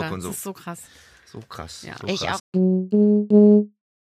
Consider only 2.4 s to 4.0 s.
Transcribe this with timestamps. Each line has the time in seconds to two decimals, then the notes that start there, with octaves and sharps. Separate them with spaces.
2.55 F#3
2.93 G#3
3.31 G#3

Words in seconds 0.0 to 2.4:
Vater. und so. Das ist so krass. So krass. Ja. So Ich krass.